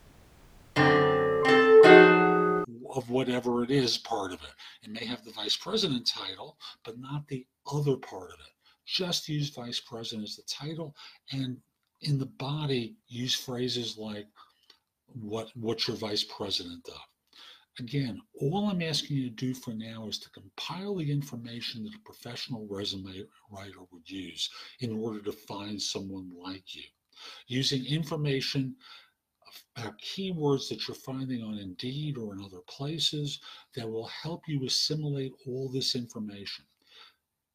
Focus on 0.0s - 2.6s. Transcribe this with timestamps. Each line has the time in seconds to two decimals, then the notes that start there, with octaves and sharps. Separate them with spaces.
0.76 F#2 D3 C4
1.45 C4 A4
1.83 F3 F#3 D#4 F#4 G#4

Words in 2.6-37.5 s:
of whatever it is part of it. It may have the vice president title, but not the other part of it. Just use vice president as the title and in the body use phrases like what what's your vice president of again all i'm asking you to do for now is to compile the information that a professional resume writer would use in order to find someone like you. Using information about keywords that you're finding on indeed or in other places that will help you assimilate all this information.